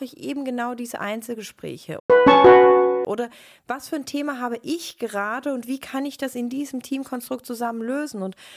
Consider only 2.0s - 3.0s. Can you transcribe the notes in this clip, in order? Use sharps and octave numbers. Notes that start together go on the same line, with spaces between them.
B4
C#4 A5 C#6
F#4 B4